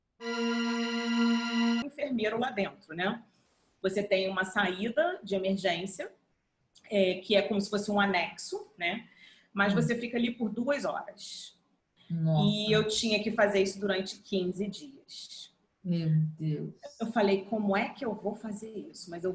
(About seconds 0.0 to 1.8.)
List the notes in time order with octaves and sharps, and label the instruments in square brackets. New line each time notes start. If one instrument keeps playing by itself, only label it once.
[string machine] A#3 B5 F6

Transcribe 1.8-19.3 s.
um enfermeiro lá dentro, né? Você tem uma saída de emergência, é, que é como se fosse um anexo, né? Mas hum. você fica ali por duas horas. Nossa. E eu tinha que fazer isso durante 15 dias. Meu Deus. Eu falei, como é que eu vou fazer isso? Mas eu